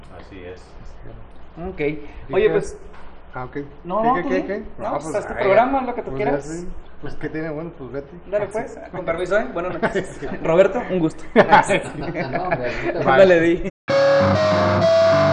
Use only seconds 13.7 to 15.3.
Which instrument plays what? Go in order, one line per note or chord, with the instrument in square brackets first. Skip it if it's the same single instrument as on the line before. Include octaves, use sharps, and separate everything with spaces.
[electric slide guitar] D3 C#5
G2
D#5
F3
G2 E5
D3